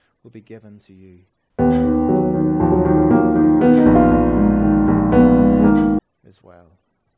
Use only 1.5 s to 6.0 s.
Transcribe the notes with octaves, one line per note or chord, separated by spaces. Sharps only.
D#2 B3
D#3
D#2 F#3
D#3
D#2 F3
F#3
D#3 F3
F#3
D#2 A#3
D#3
D#3 B3
D#4
A#1
F4
A#1
G#2
D#3
A#1
A#1 B3
G#2
G#3
D#3 A#3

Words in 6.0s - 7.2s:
as well.